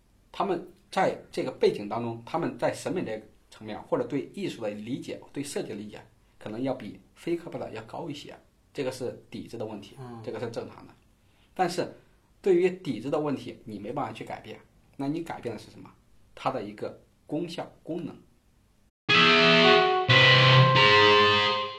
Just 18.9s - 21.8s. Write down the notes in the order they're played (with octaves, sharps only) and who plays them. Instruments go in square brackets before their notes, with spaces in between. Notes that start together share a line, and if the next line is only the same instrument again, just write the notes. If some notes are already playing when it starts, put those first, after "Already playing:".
[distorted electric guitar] G#4 E5
[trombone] F#4
[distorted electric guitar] C3 B4 [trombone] C5
[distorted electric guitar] G#4 A#5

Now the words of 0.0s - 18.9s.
他们在这个背景当中，他们在审美这个层面，或者对艺术的理解、对设计的理解，可能要比非科班的要高一些。这个是底子的问题，这个是正常的。但是对于底子的问题，你没办法去改变，那你改变的是什么？它的一个功效、功能。